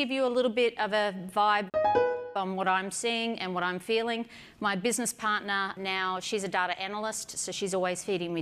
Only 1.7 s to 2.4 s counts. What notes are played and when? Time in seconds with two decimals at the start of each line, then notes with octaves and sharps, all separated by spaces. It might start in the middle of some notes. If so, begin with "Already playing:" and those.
1.74 D#5
1.84 G#5
1.95 B4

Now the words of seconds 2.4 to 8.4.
on what I'm seeing and what I'm feeling. My business partner now, she's a data analyst, so she's always feeding me